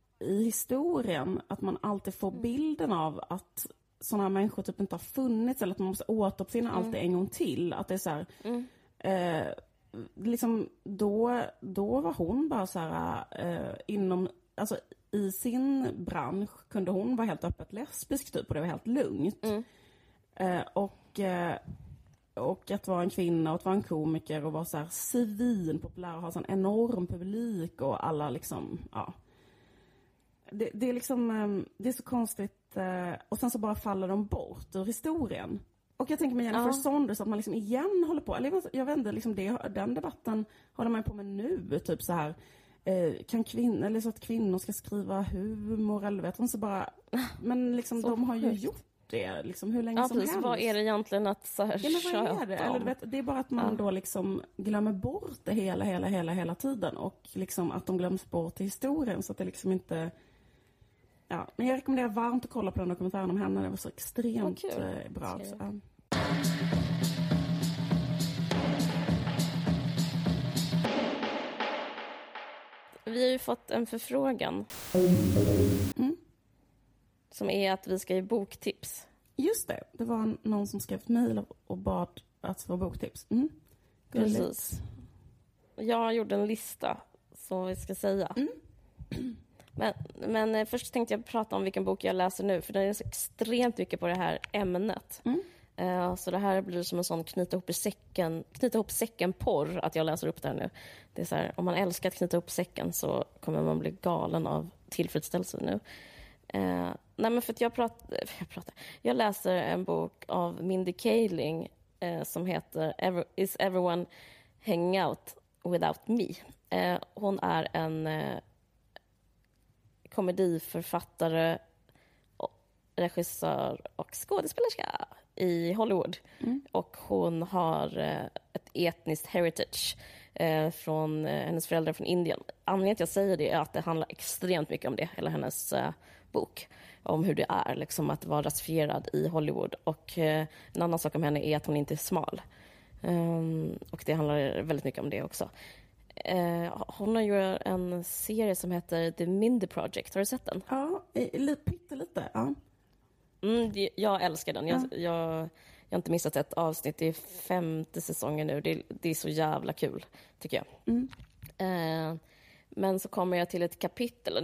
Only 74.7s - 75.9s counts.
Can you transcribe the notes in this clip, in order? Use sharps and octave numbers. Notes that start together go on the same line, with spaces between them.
F#3
F3
G#2
F#2
G#2
G#2
F#2
G#2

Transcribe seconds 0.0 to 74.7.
i historien, att man alltid får mm. bilden av att sådana här människor typ inte har funnits eller att man måste återuppfinna mm. allt en gång till. Att det är så här, mm. eh, liksom då, då var hon bara så här eh, inom, alltså i sin bransch kunde hon vara helt öppet lesbisk typ och det var helt lugnt. Mm. Eh, och, eh, och att vara en kvinna och att vara en komiker och vara så här svinpopulär och ha sån enorm publik och alla liksom, ja. Det, det är liksom, ehm, det är så konstigt eh, och sen så bara faller de bort ur historien. Och jag tänker med Jennifer ja. Saunders att man liksom igen håller på, eller jag vet inte, liksom det, den debatten håller man på med nu, typ så här eh, kan kvinnor, eller så att kvinnor ska skriva humor eller vet inte så bara, men liksom de har ju gjort det liksom hur länge ja, som precis. helst. Vad är det egentligen att så här ja, men vad är det? Eller, vet, det är bara att man ja. då liksom glömmer bort det hela, hela, hela, hela tiden och liksom att de glöms bort i historien så att det liksom inte Ja, men jag rekommenderar varmt att kolla på den dokumentären om henne. Det var så extremt oh, bra. Också. Ja. Vi har ju fått en förfrågan.